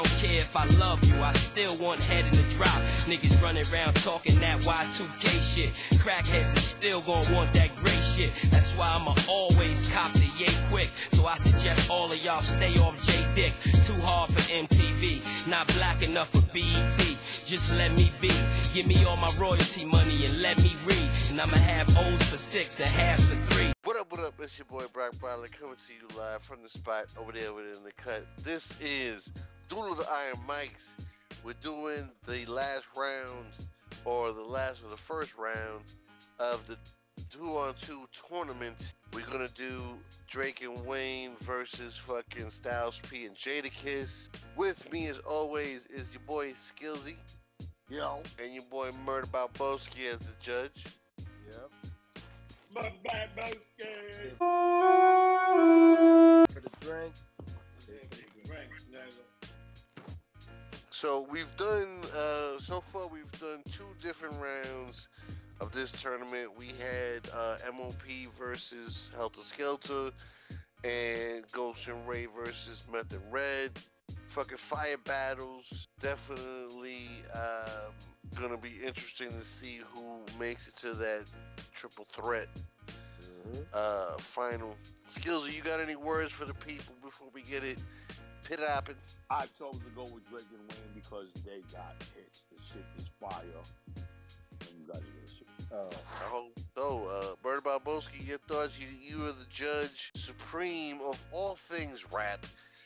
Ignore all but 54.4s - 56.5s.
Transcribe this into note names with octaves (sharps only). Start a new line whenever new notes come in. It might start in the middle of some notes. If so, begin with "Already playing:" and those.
Already playing: F4
F#4
F4
E4
E4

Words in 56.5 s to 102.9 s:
for the drinks. So we've done uh, so far. We've done two different rounds of this tournament. We had uh, MOP versus Heltah Skeltah, and Ghost and Rae versus Method Red. Fucking fire battles. Definitely um, gonna be interesting to see who makes it to that triple threat uh, final. Skills, you got any words for the people before we get it pit hopping? I chose to go with Drake and Wayne because they got hits. The shit is fire. And you guys are gonna shit. Oh, I hope so. Uh, Bird Balboski, your thoughts? You, you are the judge supreme of all things rap,